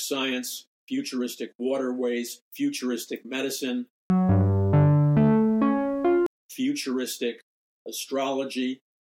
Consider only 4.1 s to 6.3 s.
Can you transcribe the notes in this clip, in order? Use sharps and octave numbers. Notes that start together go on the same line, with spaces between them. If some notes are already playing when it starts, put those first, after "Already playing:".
Already playing: F#3
G2
D3
A3
C#4
F4